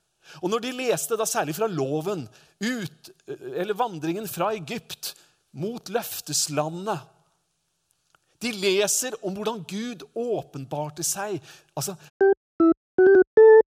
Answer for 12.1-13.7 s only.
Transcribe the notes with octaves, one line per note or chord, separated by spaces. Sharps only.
G4
E4
F#4
G4
F#4
A4